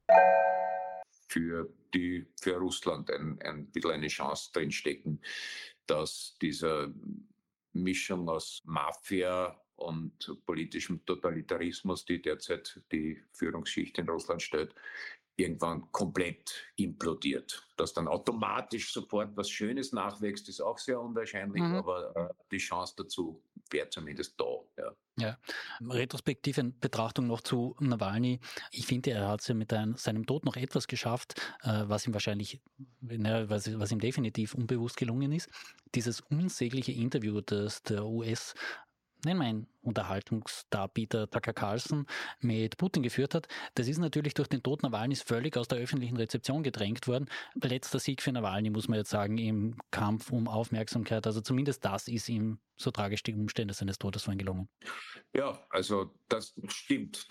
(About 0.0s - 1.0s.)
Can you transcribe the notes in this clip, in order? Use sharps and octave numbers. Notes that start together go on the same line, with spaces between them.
C#5 E5 F#5 A5